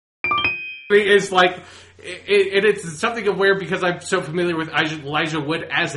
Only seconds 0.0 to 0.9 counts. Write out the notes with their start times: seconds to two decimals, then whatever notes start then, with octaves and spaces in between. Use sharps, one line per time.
0.24 D7
0.31 D6
0.38 G7
0.44 D#7